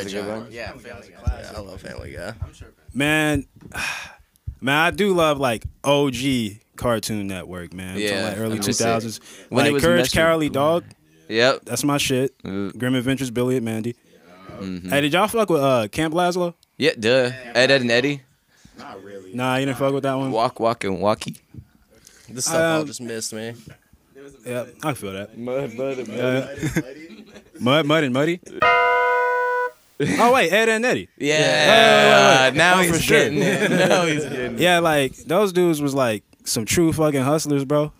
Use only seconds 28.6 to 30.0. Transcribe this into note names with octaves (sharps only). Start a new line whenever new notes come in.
B4 D#5 F5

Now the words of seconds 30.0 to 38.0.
Oh wait, Ed and Eddie. Yeah. Yeah, wait, wait. now Oh, he's getting it. now he's getting it. Yeah, like those dudes was like some true fucking hustlers, bro.